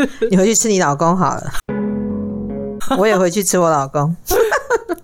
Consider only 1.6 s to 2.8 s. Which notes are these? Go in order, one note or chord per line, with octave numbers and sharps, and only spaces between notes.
C#3 G#3 B3
F#1
F#2
F#1
C#3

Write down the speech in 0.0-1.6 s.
你回去吃你老公好了，